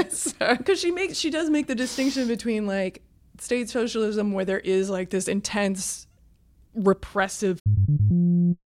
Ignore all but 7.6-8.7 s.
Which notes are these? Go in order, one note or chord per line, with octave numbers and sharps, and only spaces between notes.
G#2
G2
D3
G#2
F3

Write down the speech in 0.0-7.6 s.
Because uh, she makes she does make the distinction between like state socialism where there is like this intense repressive